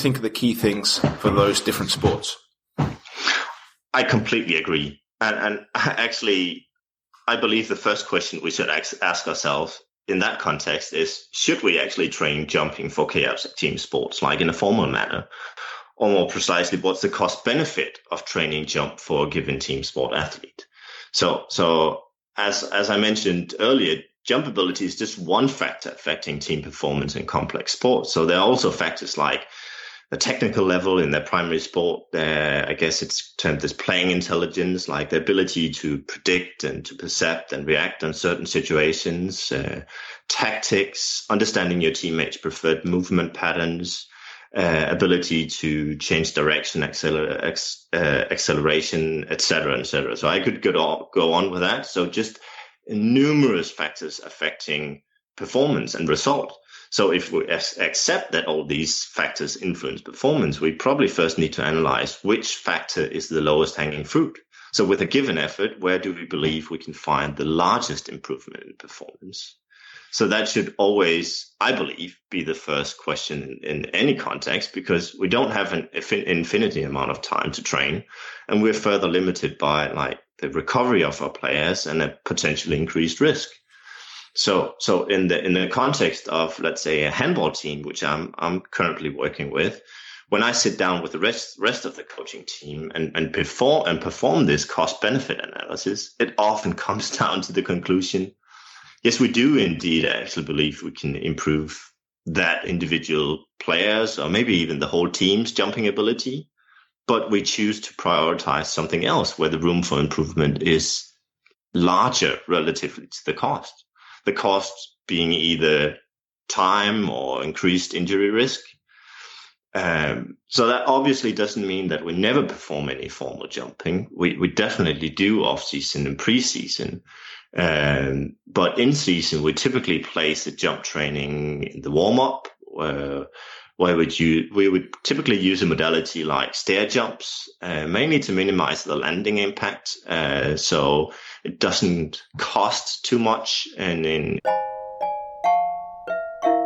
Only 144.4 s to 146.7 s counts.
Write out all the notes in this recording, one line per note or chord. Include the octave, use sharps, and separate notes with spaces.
C5 D#5 G#5 B5
D5 G#5
F5 F#5 A5 C#6
B4 E5
E4 A#4 E5 F5 C#6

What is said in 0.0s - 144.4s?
think are the key things for those different sports? I completely agree, and, and actually, I believe the first question we should ask ourselves in that context is: Should we actually train jumping for chaotic team sports, like in a formal manner, or more precisely, what's the cost benefit of training jump for a given team sport athlete? So, so as, as I mentioned earlier, jump ability is just one factor affecting team performance in complex sports. So there are also factors like the technical level in their primary sport. There, I guess it's termed as playing intelligence, like the ability to predict and to percept and react on certain situations, uh, tactics, understanding your teammates' preferred movement patterns, uh, ability to change direction, acceler- ex- uh, acceleration, etc., etc. So I could go on, go on with that. So just numerous factors affecting performance and result. So if we accept that all these factors influence performance, we probably first need to analyze which factor is the lowest hanging fruit. So with a given effort, where do we believe we can find the largest improvement in performance? So that should always, I believe, be the first question in, in, any context because we don't have an infinity amount of time to train, and we're further limited by like the recovery of our players and a potentially increased risk. So, so in the in the context of let's say a handball team, which I'm I'm currently working with, when I sit down with the rest rest of the coaching team and, and perform and perform this cost benefit analysis, it often comes down to the conclusion yes, we do indeed actually believe we can improve that individual players or maybe even the whole team's jumping ability. But we choose to prioritize something else where the room for improvement is larger relatively to the cost. The cost being either time or increased injury risk. Um, so that obviously doesn't mean that we never perform any formal jumping. We, we definitely do off season and preseason. Um, but in season, we typically place the jump training in the warm up, uh, where would you, we would typically use a modality like stair jumps, uh, mainly to minimize the landing impact. Uh, so it doesn't cost too much in, in,